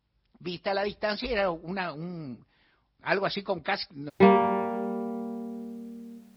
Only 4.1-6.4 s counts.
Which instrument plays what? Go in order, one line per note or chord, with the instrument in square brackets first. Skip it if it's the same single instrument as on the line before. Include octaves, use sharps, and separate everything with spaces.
[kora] G3 A#3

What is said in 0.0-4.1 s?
vista a la distancia, era una, un, algo así con casi,